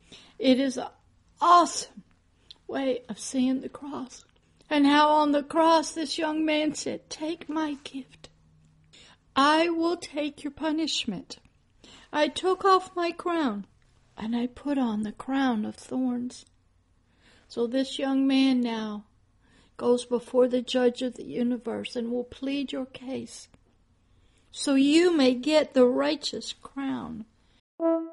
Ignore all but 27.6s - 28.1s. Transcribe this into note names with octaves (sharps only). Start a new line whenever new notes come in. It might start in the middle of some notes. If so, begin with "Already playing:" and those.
E4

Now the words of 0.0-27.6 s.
It is an awesome way of seeing the cross. And how on the cross this young man said, Take my gift. I will take your punishment. I took off my crown and I put on the crown of thorns. So this young man now goes before the judge of the universe and will plead your case so you may get the righteous crown